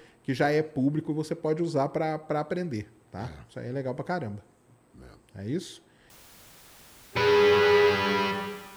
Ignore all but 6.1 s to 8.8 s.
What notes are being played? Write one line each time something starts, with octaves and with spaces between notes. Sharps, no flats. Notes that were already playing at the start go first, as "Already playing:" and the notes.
G3 G#4 B4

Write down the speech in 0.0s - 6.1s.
que já é público e você pode usar para aprender, tá? É. Isso aí é legal pra caramba. É, é isso?